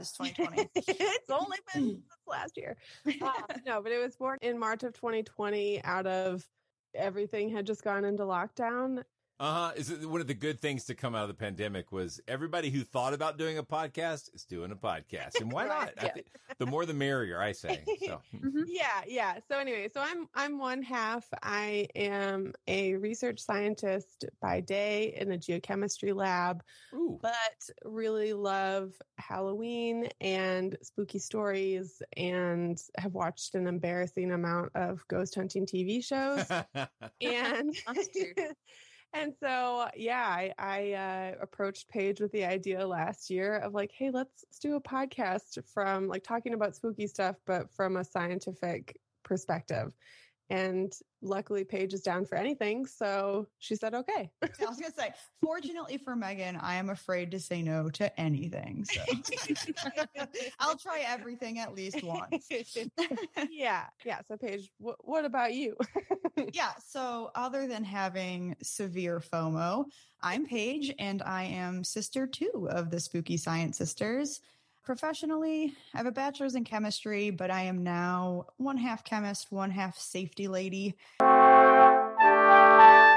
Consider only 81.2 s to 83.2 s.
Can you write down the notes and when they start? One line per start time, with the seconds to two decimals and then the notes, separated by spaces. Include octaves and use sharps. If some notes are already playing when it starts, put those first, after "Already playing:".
Already playing: A3 C4 F#4
81.61 G5
82.19 A3 D4 G4 A5
82.50 G5
82.78 A5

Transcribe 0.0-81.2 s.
it's 2020. it's only been since last year. Uh, no, but it was born in March of 2020 out of everything had just gone into lockdown uh huh. Is it one of the good things to come out of the pandemic was everybody who thought about doing a podcast is doing a podcast, and why right, not? Yeah. the more the merrier, I say. So. mm-hmm. Yeah, yeah. So anyway, so I'm I'm one half. I am a research scientist by day in a geochemistry lab, Ooh. but really love Halloween and spooky stories, and have watched an embarrassing amount of ghost hunting TV shows, and. And so, yeah, I, I uh, approached Paige with the idea last year of like, hey, let's, let's do a podcast from like talking about spooky stuff, but from a scientific perspective. And luckily, Paige is down for anything. So she said, okay. I was going to say, fortunately for Megan, I am afraid to say no to anything. So I'll try everything at least once. yeah. Yeah. So, Paige, wh- what about you? yeah. So, other than having severe FOMO, I'm Paige and I am sister two of the Spooky Science Sisters. Professionally, I have a bachelor's in chemistry, but I am now one half chemist, one half safety lady.